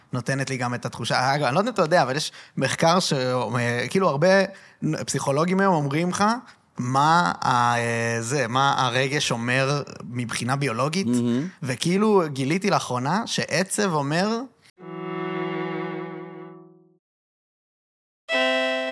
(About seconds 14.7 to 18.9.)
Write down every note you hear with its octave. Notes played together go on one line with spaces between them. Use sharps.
E3 F#3
C4 E5